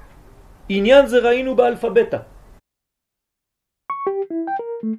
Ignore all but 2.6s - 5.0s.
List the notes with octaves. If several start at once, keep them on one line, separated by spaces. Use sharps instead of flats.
C#6
G4
E4
G5
A#4
A3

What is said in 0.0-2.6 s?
עניין זה ראינו באלפבטה,